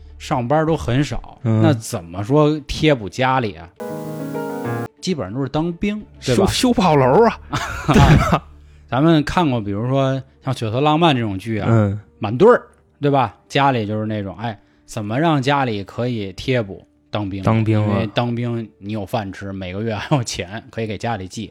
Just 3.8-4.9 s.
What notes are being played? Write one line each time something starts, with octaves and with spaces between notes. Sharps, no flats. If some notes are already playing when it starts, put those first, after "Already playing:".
Already playing: G#3 A#3 B4
D#3
D#3
C#4
G#3 A#4
B3
A#2